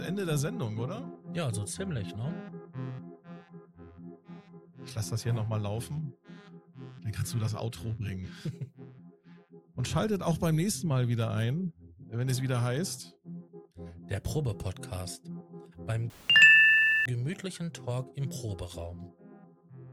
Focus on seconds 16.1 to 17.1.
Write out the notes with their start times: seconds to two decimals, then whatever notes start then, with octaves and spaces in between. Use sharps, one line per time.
16.30 F7
16.36 A6
16.42 E7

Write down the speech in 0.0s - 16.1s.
Ende der Sendung, oder? Ja, so ziemlich, ne? Ich lasse das hier nochmal laufen. Dann kannst du das Outro bringen. Und schaltet auch beim nächsten Mal wieder ein, wenn es wieder heißt. Der Probe-Podcast beim